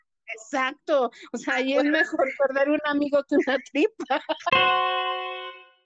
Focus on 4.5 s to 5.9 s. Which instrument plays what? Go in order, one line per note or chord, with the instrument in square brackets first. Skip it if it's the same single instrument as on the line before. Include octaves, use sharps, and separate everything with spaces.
[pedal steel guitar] F#4 C5